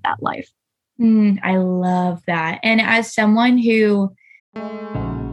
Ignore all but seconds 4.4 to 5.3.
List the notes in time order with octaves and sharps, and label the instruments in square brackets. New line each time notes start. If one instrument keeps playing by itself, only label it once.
[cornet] G#3 [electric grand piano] A3
[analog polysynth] A#1 [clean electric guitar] C#3 D#4 F#4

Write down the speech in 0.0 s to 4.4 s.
that life. Mm, I love that. And as someone who